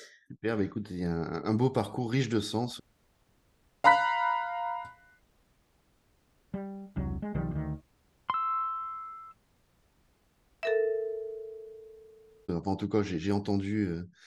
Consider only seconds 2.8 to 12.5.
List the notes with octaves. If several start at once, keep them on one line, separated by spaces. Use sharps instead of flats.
F5 A#5 B5 F#6 B6
G3
E1 C2 F#3
G#3
B1 D#3 F3 G3
D2 D#3
C6 E6
A4 A#4 E5